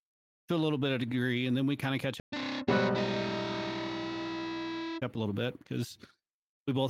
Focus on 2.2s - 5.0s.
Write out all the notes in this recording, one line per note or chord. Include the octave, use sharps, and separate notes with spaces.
C4 D4
B1 G#2 B2 F3 G3 C5 C#5 F#6
E4 D#5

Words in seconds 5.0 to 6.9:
up a little bit because we both